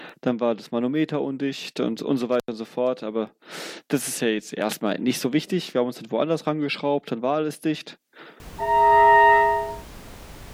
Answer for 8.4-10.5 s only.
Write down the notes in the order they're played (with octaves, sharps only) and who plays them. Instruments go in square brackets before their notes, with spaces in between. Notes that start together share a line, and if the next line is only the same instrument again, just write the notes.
[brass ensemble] G#4 E5 A#5